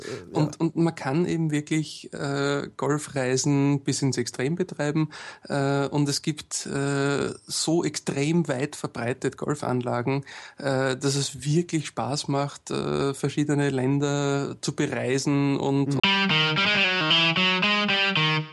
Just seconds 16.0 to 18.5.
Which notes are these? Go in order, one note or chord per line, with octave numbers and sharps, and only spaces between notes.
G3
D#3
G3
G#3
G3
F#3
D#3
E3
F#3
G#3
G3
D#3